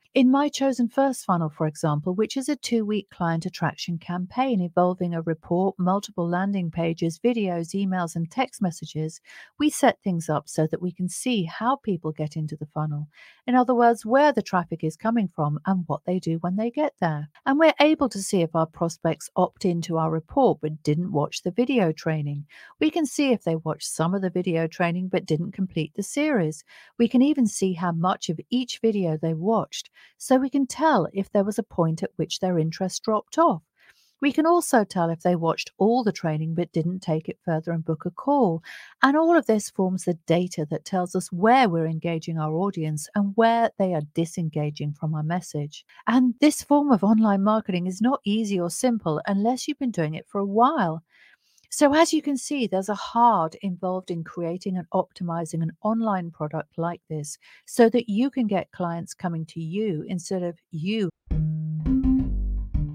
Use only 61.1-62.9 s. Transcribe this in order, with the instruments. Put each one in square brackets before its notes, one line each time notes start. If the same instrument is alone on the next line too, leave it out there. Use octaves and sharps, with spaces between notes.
[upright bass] D#3
C4
C4
G1
D3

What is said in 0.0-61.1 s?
In my chosen first funnel, for example, which is a two week client attraction campaign involving a report, multiple landing pages, videos, emails, and text messages, we set things up so that we can see how people get into the funnel. In other words, where the traffic is coming from and what they do when they get there. And we're able to see if our prospects opt into our report but watch the video training. We can see if they watched some of the video training but didn't complete the series. We can even see how much of each video they watched, so we can tell if there was a point at which their interest dropped off. We can also tell if they watched all the training but didn't take it further and book a call. And all of this forms the data that tells us where we're engaging our audience and where they are disengaging from our message. And this form of online marketing is not easy or simple unless you've been doing it for a while. So, as you can see, there's a hard involved in creating and optimizing an online product like this so that you can get clients coming to you instead of you